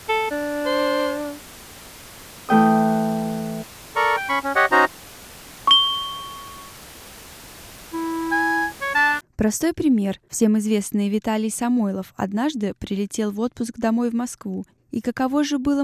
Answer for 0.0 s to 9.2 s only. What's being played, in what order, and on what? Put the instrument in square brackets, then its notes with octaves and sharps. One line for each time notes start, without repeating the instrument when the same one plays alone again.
[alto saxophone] A4
D4
[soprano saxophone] C5
[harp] E3 A3 G5 D#6
[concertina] A4 A#4 D5 A#5 C#6
G5
C#4 B5 C#6
C#4
G4 C#5 D#5 F#5
C#4 D#4 F#4 C5 D#5 A#5
[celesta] C#6 G7
[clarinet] E4
[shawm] G#5
C#5
[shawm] D4 [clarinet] A5